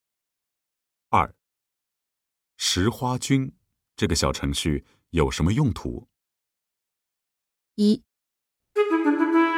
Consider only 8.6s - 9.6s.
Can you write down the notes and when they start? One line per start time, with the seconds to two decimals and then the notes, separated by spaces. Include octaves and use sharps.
8.76 G#4
8.90 E4
9.04 D4
9.18 E4
9.32 E4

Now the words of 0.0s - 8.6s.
二，石花君这个小程序有什么用途？一，